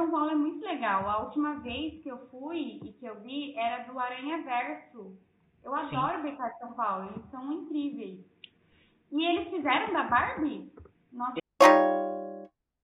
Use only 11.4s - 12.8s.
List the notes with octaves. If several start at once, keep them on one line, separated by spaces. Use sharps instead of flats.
G3 D#4 F4 C#5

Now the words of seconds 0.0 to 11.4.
São Paulo é muito legal. A última vez que eu fui e que eu vi era do Aranha Verso. Eu adoro o BK de São Paulo, eles são incríveis. E eles fizeram da Barbie? Nossa,